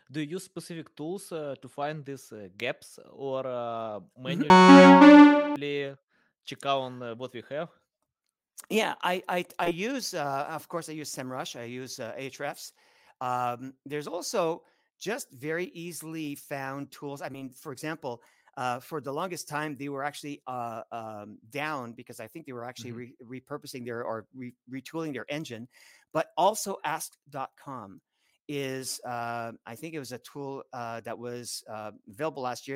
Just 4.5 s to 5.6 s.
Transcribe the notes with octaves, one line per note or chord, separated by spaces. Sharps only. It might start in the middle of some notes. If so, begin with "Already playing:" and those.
Already playing: F#3
C#4
D4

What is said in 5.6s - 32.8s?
manually check out on uh, what we have? Yeah, I I, I use uh, of course I use SEMrush. I use uh, Ahrefs. Um, there's also just very easily found tools. I mean, for example, uh, for the longest time they were actually uh, um, down because I think they were actually Mhm. re- repurposing their or re- retooling their engine. But AlsoAsked.com is uh, I think it was a tool uh, that was uh, available last year,